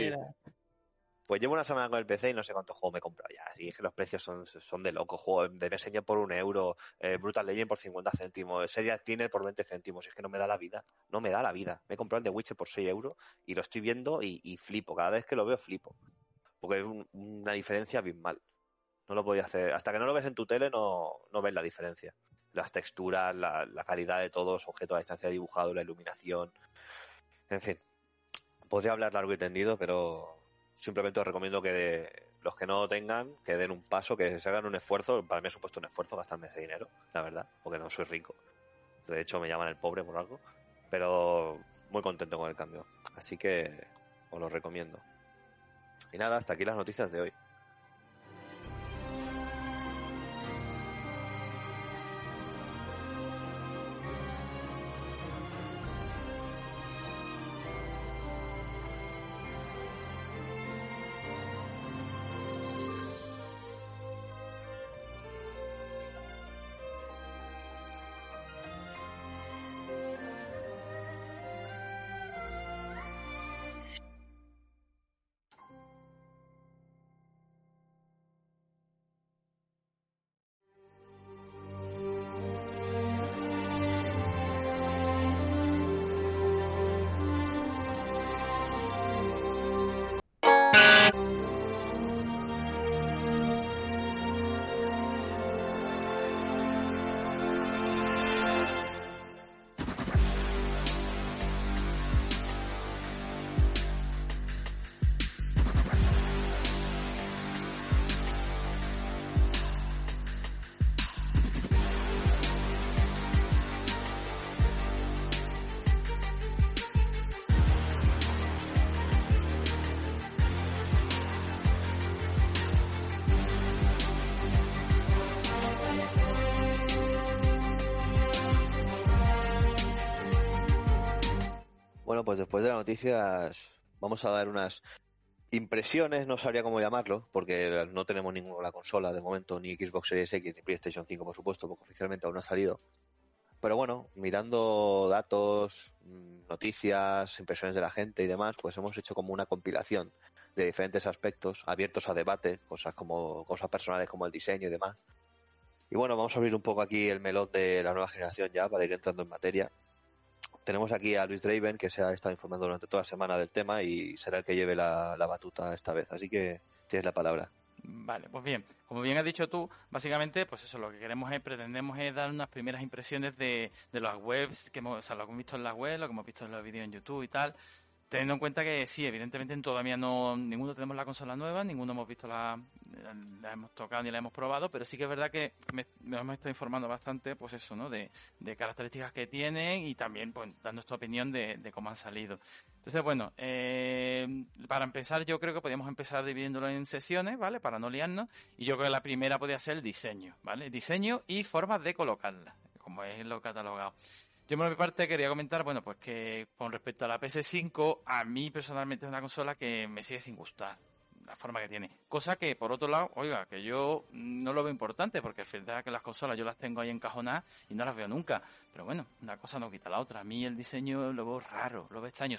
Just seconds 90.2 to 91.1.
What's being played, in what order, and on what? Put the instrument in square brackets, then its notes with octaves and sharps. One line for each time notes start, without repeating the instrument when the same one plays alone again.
[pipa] F#3 A#3 C#4
[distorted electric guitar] G#3 G4 [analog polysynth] F#6